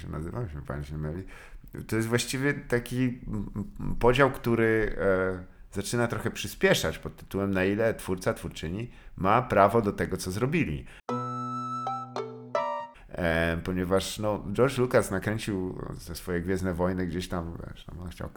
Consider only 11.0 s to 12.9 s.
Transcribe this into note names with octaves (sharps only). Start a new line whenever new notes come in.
B2 B4 E6
G5
G4 A4
D5 E5 A#5 B5 D6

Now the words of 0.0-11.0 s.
się nazywa, jeśli pani się myli. To jest właściwie taki podział, który zaczyna trochę przyspieszać pod tytułem na ile twórca, twórczyni ma prawo do tego, co zrobili.